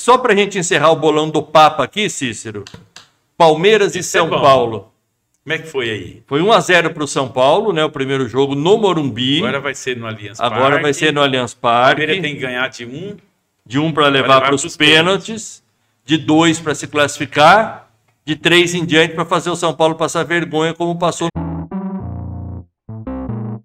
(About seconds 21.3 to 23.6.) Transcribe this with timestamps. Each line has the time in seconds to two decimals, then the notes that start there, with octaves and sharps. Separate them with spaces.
21.35 E2 E3 C#4 D4
21.71 F#3 G3
22.00 F2 A#2
22.89 A2
23.07 C2 C4
23.29 A#2 G#3